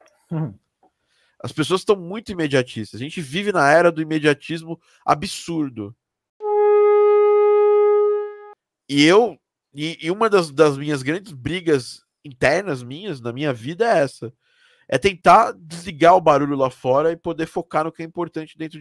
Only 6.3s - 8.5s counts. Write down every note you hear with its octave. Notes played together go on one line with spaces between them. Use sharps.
G#4